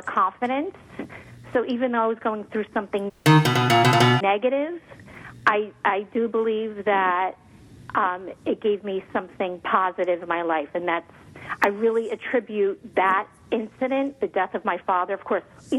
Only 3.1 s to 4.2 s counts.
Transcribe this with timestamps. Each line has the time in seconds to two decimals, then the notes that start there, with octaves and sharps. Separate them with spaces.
3.26 D#3
3.45 B2
3.55 B2
3.70 A#2
3.85 B2
3.93 A#2
4.00 B2